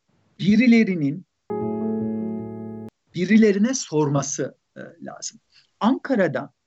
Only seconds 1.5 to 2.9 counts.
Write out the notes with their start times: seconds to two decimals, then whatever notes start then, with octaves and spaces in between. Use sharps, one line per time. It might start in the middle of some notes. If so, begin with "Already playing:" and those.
Already playing: A2 F#3 G#4
1.61 A2
1.81 A3
2.01 A2
2.20 F#3
2.39 A2
2.59 A3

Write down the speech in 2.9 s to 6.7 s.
birilerine sorması e, lazım. Ankara'da